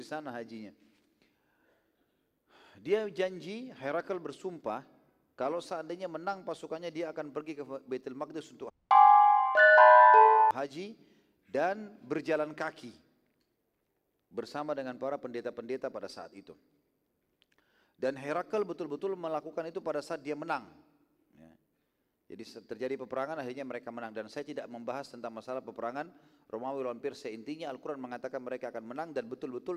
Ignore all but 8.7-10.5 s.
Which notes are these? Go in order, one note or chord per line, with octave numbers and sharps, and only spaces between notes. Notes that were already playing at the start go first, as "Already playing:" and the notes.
G5 G#5 C6 D6
D#5 F#6 A6
F#5 A5 B5 C6 G6
A4 A5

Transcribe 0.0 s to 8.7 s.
di sana hajinya. Dia janji, Herakl bersumpah, kalau seandainya menang pasukannya dia akan pergi ke Baitul Maqdis untuk